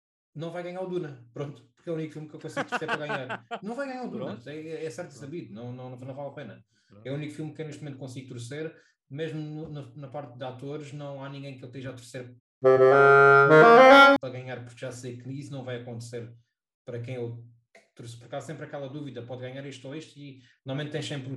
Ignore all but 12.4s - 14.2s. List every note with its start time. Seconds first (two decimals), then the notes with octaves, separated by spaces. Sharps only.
12.64 C3
12.78 C3
12.92 C#3
13.48 D#3
13.63 A#3
13.77 C4
13.92 C#4